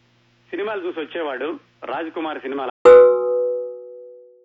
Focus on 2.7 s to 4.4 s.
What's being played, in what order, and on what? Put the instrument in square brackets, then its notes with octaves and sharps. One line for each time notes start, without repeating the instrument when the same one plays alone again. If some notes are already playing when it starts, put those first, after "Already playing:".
[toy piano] F#4 B4 G#5 D#6 E6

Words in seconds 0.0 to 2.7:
సినిమాలు చూసి వచ్చేవాడు. రాజ్ కుమార్ సినిమాలు.